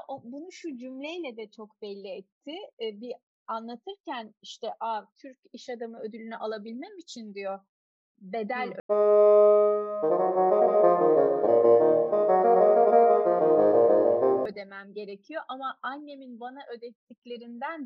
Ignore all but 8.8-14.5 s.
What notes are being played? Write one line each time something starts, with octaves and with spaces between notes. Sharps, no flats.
G#3
D#3
F3
F#3
F#3
G#3
A#3
G#3
F3
D#3
C#3
G#2
A#2
A#2
D#3
G#3
F#3
A#3
F#3
G#3
A#3
G#3
A#3
G#3
F3
D#3
G#2
A#2
G#2
A#2
C3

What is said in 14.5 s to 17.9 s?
ödemem gerekiyor ama annemin bana ödettiklerinden